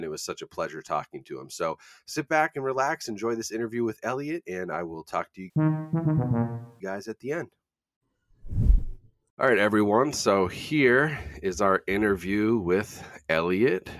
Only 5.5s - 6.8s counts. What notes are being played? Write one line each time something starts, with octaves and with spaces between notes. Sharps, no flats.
D#3
E3
D#3
B2
A#2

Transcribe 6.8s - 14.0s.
guys at the end. All right, everyone. So here is our interview with Elliot.